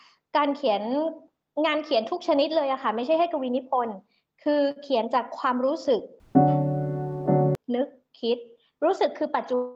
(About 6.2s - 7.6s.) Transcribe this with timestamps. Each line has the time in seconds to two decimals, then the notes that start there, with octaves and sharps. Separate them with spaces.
6.35 D3 F#3 D4 F#4
7.26 D3 F#3 D4 F#4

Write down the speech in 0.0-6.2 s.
การเขียนงานเขียนทุกชนิดเลยอะค่ะ ไม่ใช่ให้กวีนิพนธ์คือเขียนจากความรู้สึก